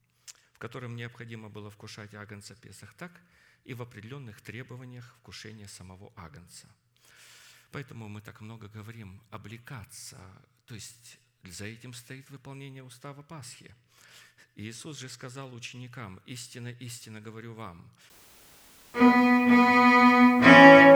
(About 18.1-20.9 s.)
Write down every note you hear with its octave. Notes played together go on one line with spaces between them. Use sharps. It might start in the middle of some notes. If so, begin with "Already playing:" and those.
B3
B3
E3 C#4